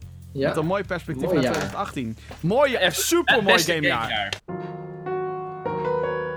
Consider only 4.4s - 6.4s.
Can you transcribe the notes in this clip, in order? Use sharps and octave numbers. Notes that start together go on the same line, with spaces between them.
F2 D#3 F#3 F4
F#4
D#2 D#3 F#3 A#4
B4
C#5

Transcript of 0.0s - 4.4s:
Ja. Met een mooi perspectief Mooi naar jaar. 2018. Mooie, echt Het super mooi beste gamejaar.